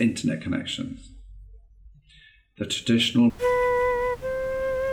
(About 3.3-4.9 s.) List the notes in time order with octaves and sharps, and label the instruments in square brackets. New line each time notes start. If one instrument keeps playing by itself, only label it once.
[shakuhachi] B4
C5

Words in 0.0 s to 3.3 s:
internet connections. The traditional